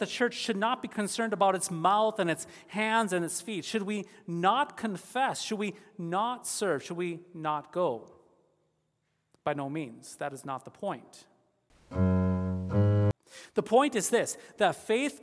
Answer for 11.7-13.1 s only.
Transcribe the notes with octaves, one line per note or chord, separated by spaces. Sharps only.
F#2
G#2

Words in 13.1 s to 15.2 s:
The point is this that faith